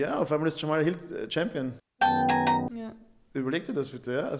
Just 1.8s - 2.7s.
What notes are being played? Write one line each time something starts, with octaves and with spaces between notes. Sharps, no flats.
F#2 D#3 G#3 B3 G5 A5
G#5 A#5
A#5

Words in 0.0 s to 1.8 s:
ja, auf einmal ist Jamal Hill äh, Champion.